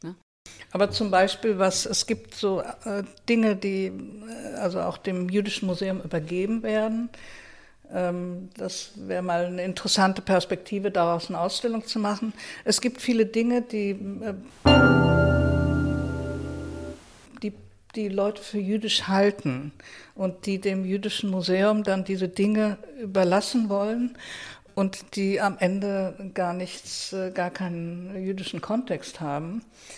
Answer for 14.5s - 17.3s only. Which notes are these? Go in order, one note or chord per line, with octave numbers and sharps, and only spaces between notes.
E2 C3 D4 F6